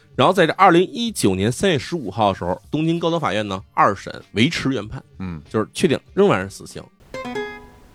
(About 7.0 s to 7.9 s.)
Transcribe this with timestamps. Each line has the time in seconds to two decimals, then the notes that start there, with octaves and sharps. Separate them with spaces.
7.14 C5
7.25 B3
7.35 G#4